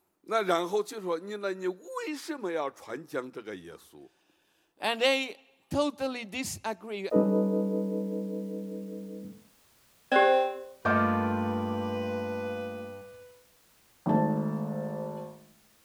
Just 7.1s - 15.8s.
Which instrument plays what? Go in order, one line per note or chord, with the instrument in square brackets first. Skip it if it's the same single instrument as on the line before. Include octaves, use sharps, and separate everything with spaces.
[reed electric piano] G3 C#4 D#4 A4 B4 D#5
[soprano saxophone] C4 [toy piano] G4 C5 D5
[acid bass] G2 [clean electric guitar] A3 A#3 F4 [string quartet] B4 [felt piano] D#5 D6 G6
[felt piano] G#1 G#2 A3 A5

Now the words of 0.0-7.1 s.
那然后就说你那你为什么要传讲这个耶稣？And they totally disagree.